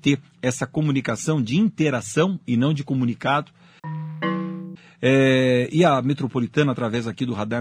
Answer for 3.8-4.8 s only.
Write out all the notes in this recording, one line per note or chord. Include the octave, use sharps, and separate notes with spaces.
D#3
F#3 B3 E4 B4